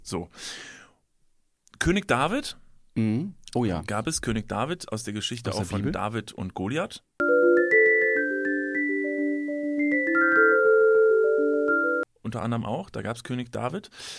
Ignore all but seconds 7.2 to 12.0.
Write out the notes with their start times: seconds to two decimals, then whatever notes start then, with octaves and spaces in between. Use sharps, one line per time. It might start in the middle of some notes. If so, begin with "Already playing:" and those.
Already playing: D4 F4 D5 F6
7.28 B4
7.43 F4
7.57 C5 A6
7.71 A4 B6
7.86 A4 B6
8.02 C5 A6
8.15 D4 G6
8.30 G4
8.45 D4 A6
8.59 D4
8.75 D4 B6
8.89 G4
9.04 D5
9.18 D4
9.33 D4
9.48 D5
9.63 D4
9.77 D4 C7
9.92 C5 B6
10.07 E4 A6
10.15 F6
10.21 C5 G6
10.32 G6
10.36 A4 F6
10.51 C5
10.65 A4
10.80 A4
10.95 A4
11.10 G4
11.24 D5
11.38 D4
11.53 D5
11.68 E4 F6
11.83 B4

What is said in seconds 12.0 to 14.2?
unter anderem auch. Da gab es König David.